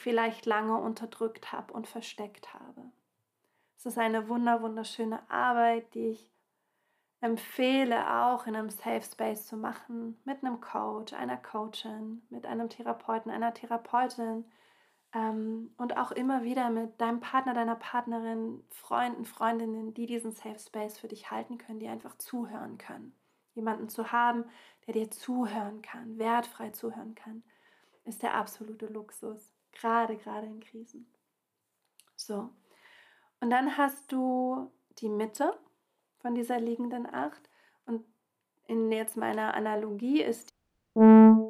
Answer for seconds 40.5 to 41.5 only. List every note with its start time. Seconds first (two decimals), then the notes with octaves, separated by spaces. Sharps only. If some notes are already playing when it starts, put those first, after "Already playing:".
40.97 A3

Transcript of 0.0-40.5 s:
vielleicht lange unterdrückt habe und versteckt habe. Es ist eine wunder wunderschöne Arbeit, die ich empfehle auch in einem Safe Space zu machen mit einem Coach, einer Coachin, mit einem Therapeuten, einer Therapeutin, ähm, und auch immer wieder mit deinem Partner, deiner Partnerin, Freunden, Freundinnen, die diesen Safe Space für dich halten können, die einfach zuhören können. Jemanden zu haben, der dir zuhören kann, wertfrei zuhören kann, ist der absolute Luxus, gerade, gerade in Krisen. So, und dann hast du die Mitte von dieser liegenden Acht. Und in jetzt meiner Analogie ist